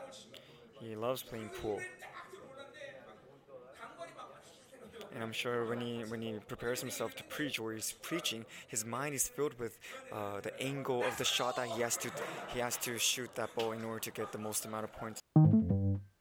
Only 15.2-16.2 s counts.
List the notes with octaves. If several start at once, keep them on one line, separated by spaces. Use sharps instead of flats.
D#3
G#2
A3
F2
G2